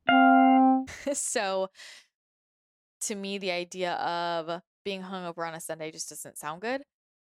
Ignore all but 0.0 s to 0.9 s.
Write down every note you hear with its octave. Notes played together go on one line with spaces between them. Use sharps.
C4 F5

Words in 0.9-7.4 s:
so to me the idea of being hungover on a Sunday just doesn't sound good.